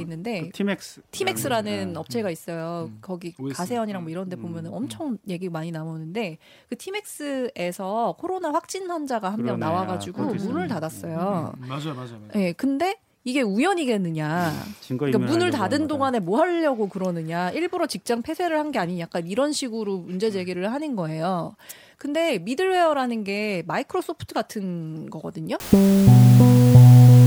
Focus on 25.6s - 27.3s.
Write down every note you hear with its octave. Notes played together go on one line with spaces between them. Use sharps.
G3
B2
B3
B2
B3